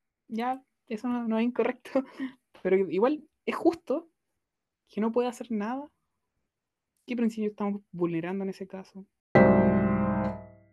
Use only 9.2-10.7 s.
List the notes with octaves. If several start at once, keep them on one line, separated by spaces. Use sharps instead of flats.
C2 G#2 F#3 C5 D5 B6